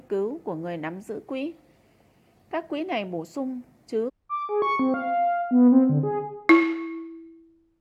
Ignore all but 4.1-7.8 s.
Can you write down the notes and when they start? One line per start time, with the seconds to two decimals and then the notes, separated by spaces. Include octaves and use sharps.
4.29 D6
4.49 G#4
4.62 C#6
4.79 C4
4.94 F5
5.51 B3
5.72 C4
5.89 D3
6.03 G#4
6.49 E4